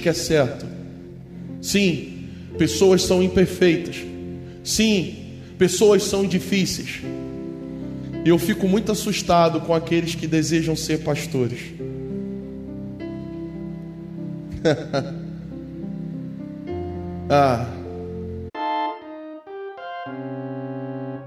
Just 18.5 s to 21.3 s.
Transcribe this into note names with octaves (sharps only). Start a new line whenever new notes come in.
D#4 F4 A4 A5 C6
D#4
G4
C5 F5
C3 C#4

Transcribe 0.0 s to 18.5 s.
que é certo. Sim, pessoas são imperfeitas. Sim, pessoas são difíceis. E eu fico muito assustado com aqueles que desejam ser pastores. ah,